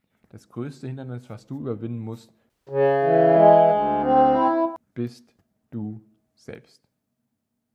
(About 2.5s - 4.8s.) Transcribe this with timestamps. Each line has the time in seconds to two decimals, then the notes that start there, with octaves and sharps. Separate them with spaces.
2.69 C#3
3.03 E3
3.35 G#3
3.68 D2
4.03 C4
4.34 E4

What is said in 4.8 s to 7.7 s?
bist du selbst.